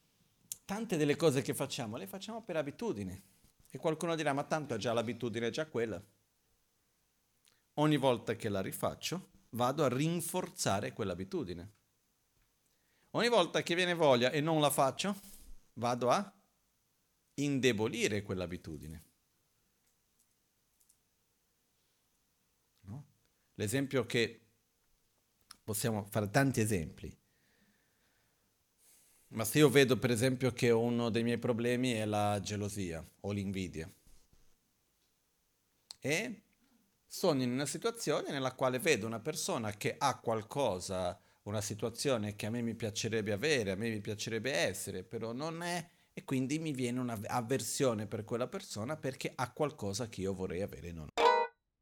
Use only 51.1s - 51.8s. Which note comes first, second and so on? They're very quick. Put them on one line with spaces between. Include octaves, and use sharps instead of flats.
A#3 G#3 A#4 B4